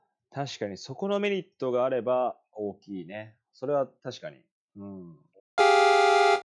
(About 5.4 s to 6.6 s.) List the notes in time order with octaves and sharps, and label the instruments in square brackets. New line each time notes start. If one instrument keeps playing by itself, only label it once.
[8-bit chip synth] G4 G#4 F5